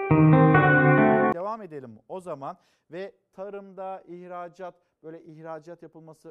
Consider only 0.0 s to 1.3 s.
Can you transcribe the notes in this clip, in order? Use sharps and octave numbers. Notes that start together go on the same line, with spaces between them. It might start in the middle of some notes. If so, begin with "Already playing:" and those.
Already playing: G4
D#3
C4
D3 F#4
C4
A3